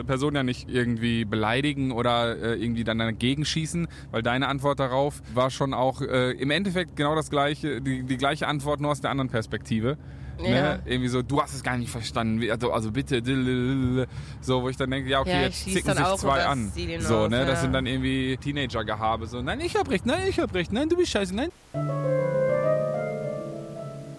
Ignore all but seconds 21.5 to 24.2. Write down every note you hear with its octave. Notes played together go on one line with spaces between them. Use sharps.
D3 E5
D3 C#5
D3 C5
F3 B4
G#3 C5
A#2 D5
D3 D#5
A3
A3 F5
G#3
C#3 D5
E3
C#3 E5
F3
E5
C#3
D3